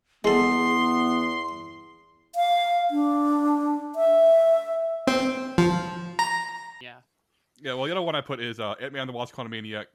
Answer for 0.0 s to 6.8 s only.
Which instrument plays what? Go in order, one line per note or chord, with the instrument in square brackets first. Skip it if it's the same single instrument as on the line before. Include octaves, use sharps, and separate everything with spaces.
[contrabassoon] E2 [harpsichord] G#3 A4 [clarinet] B3 [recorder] C6
[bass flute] F5
D4
E5
[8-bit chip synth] C4
F3
A#5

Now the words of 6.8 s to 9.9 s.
Yeah. Yeah, well, the other one I put is uh, Ant Man and the Wasp Quantumania.